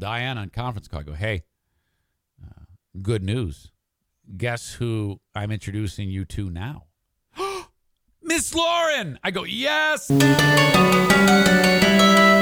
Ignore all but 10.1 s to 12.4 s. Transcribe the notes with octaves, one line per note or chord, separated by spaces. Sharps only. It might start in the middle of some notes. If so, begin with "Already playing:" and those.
Already playing: C#3
D4
D3 D4
C#5
F#3 B3
B3
G3 C#4
F#5
F#3 D4
C#5
G3 E4
E5
E4